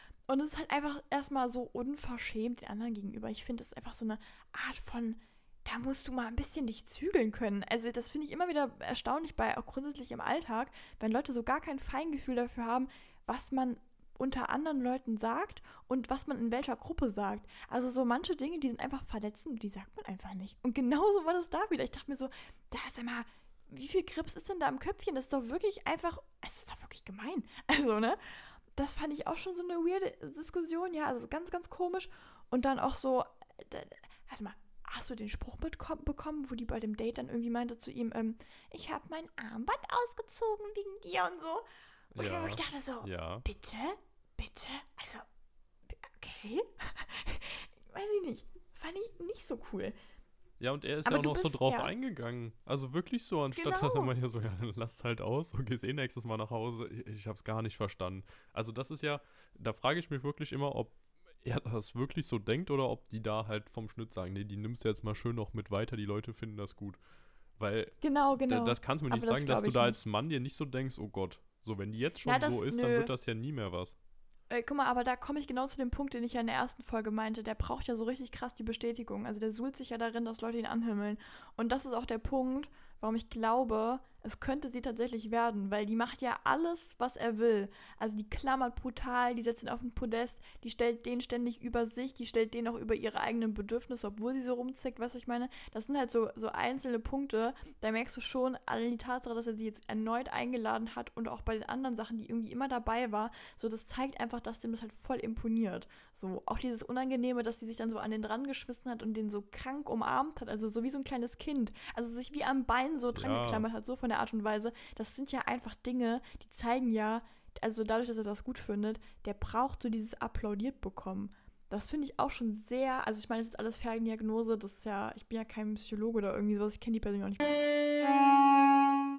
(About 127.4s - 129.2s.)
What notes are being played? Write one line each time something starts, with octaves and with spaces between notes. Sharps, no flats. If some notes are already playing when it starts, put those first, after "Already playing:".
Already playing: D4
C#4